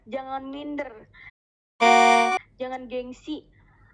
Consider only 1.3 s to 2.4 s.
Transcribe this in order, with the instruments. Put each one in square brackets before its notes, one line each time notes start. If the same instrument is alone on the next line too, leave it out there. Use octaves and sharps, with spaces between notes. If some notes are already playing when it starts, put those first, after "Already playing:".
[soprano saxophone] A#3 [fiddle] F#4 D6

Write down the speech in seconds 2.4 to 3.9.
Jangan gengsi.